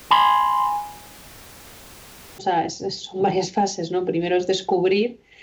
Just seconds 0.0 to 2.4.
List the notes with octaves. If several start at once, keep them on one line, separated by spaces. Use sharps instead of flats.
G#5 B5 C6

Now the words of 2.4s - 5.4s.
sea, son varias fases, ¿no? Primero es descubrir,